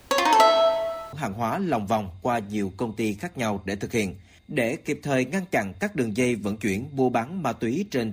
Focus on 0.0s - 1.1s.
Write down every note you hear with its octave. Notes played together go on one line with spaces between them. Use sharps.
C#5
F4
D#4
A4
E5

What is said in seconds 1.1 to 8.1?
hàng hóa lòng vòng qua nhiều công ty khác nhau để thực hiện. Để kịp thời ngăn chặn các đường dây vận chuyển mua bán ma túy trên